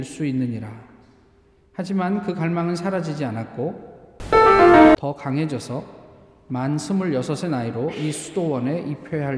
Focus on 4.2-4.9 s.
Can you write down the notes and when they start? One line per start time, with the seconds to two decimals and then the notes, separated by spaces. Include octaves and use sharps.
4.33 A4
4.46 G4
4.59 F4
4.74 D#4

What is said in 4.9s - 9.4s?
더 강해져서 만 26의 나이로 이 수도원에 입회할